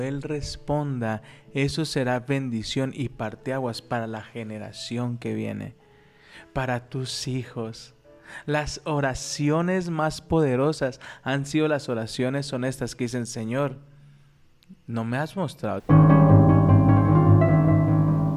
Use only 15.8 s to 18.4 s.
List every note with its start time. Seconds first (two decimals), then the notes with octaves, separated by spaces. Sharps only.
15.89 G#1 C#4
16.09 G3 C#4
16.29 G#2 C4
16.49 G#2 C#4
16.69 G#2 C4
16.88 G#2 C#4
16.96 C4
17.05 G#1 C#4
17.15 F4
17.28 G#2
17.41 E5
17.48 G#1
17.67 G#2 E5
17.88 G#1
18.07 G3